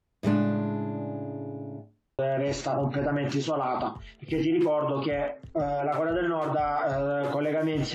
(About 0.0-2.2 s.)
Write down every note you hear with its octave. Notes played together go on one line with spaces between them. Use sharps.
A2 C#3 G#3 D4